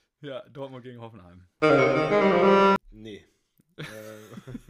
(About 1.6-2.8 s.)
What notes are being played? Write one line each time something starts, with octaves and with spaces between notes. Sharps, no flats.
D#3
C#3
C3
D#3
G#3
G3
F3
G3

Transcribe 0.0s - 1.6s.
ja, Dortmund gegen Hoffenheim.